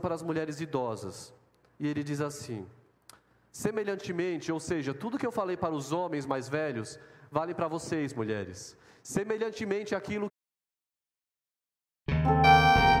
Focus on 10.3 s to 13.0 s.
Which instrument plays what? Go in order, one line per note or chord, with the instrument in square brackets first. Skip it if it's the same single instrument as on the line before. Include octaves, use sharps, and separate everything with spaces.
[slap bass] D#2 C#3
[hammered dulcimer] C4 A4
[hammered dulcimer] A#3 [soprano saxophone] G5
[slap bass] E1 D2 C#3 [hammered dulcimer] A#5